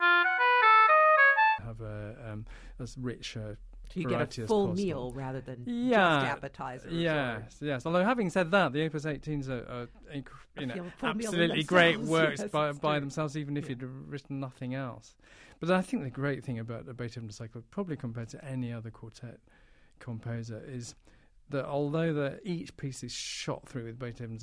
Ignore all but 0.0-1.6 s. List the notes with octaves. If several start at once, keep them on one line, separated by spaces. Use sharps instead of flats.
F4
F#5
B4
A4
D#5
C#5
A5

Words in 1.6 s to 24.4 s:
have a um, as richer so you get a full meal rather than yeah, just appetizers. Yes, or... yes. Although having said that, the Opus 18s are, are you know, absolutely great works yes, by, by themselves, even if yeah. you'd written nothing else. But I think the great thing about the Beethoven cycle, probably compared to any other quartet composer, is that although the, each piece is shot through with Beethoven's